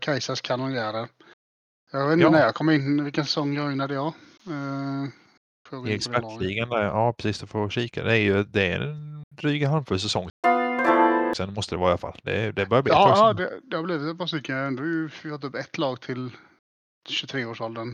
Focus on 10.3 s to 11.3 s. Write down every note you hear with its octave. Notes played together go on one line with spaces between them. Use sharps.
B3 F4 F5
C5
F3 A3 E4 D5